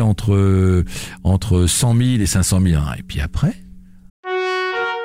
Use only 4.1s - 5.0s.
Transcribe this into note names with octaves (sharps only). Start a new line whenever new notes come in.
F#4
A#4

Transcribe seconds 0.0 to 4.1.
entre entre 100 000 et 500 000, hein. et puis après